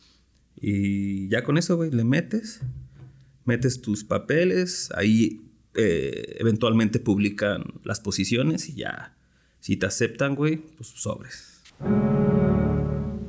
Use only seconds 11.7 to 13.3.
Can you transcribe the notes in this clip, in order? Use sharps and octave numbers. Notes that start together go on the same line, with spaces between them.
F1 D2 A2 D3 F#3 G#3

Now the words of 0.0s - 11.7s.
Y ya con eso, güey, le metes, metes tus papeles, ahí eh, eventualmente publican las posiciones y ya, si te aceptan, güey, pues sobres.